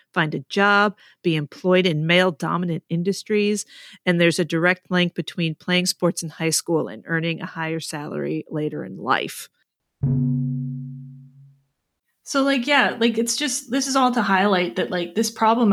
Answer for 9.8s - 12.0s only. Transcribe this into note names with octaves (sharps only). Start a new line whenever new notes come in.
C#3 B3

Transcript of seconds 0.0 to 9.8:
find a job, be employed in male dominant industries. And there's a direct link between playing sports in high school and earning a higher salary later in life.